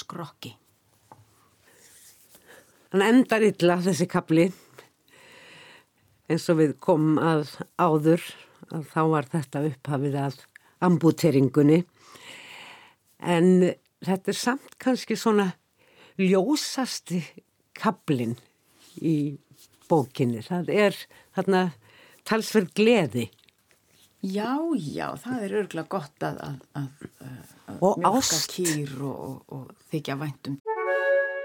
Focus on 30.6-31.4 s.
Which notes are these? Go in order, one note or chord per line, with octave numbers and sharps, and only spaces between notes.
A4
F#4
C#5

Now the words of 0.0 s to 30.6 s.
skrokki. Hann endar illa þessi kapli eins og við komum að áður að þá var þetta upphafið að ambuteringunni en þetta er samt kannski svona ljósasti kaplin í bókinni. Það er þarna talsverð gleði. Já, já, það er örgulega gott að, að, að, að mjölka kýr og, og, og þykja vænt um